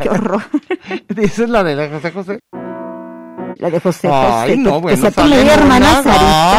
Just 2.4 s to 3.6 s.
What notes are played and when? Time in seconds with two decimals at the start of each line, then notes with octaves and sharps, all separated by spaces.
2.53 F#3 B3 E4
3.38 F#3 B3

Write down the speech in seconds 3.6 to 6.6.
La de José Ay, José, no, que- que bueno, salen media hermana Sarita.